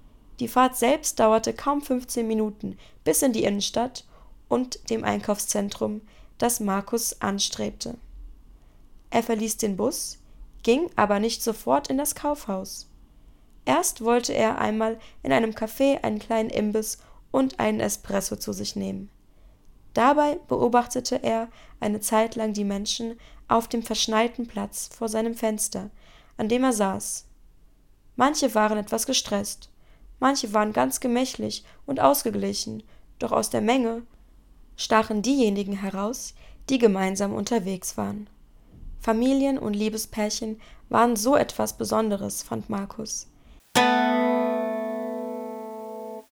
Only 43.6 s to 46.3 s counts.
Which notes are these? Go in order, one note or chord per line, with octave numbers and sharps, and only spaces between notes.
A3 B3